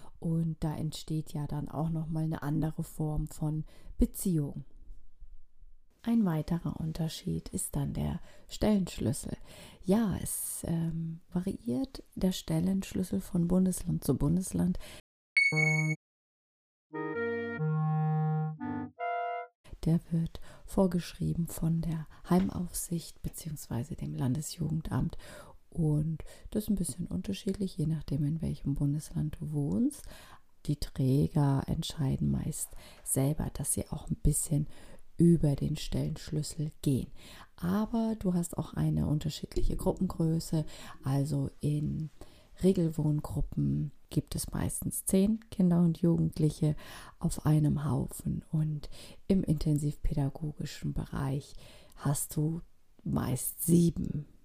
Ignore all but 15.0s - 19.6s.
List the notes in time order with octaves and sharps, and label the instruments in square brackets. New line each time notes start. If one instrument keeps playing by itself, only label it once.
[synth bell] C#7
[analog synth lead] D#3
[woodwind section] D#3 D#4 E4 G#4 A#4
G2 A#3 A#4
D#3
F2 G#2 D#3 B3 D4
B4 E5 F5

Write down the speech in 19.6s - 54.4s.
Der wird vorgeschrieben von der Heimaufsicht bzw. dem Landesjugendamt. Und das ist ein bisschen unterschiedlich, je nachdem, in welchem Bundesland du wohnst. Die Träger entscheiden meist selber, dass sie auch ein bisschen über den Stellenschlüssel gehen. Aber du hast auch eine unterschiedliche Gruppengröße. Also in Regelwohngruppen gibt es meistens zehn Kinder und Jugendliche auf einem Haufen und im intensivpädagogischen Bereich hast du meist sieben